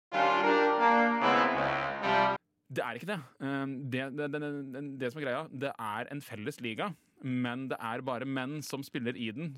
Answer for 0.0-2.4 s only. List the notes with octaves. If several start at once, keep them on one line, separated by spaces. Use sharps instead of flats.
D#3 G3 C#4 D4 F4
D4 G4 A#4
A#3 D4
G#1 C#3 G#3 B3 C4 E4
C#2
C3 F3 G3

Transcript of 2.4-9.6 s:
det er ikke det. Det, det, det, det. det som er greia, det er en felles liga. Men det er bare menn som spiller i den.